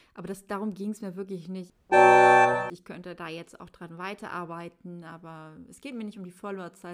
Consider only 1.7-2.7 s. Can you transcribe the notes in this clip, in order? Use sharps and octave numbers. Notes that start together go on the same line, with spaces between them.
B2 F#3 F#4 D5 G5 A5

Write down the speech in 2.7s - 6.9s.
Ich könnte da jetzt auch dran weiterarbeiten, aber es geht mir nicht um die Followerzahl,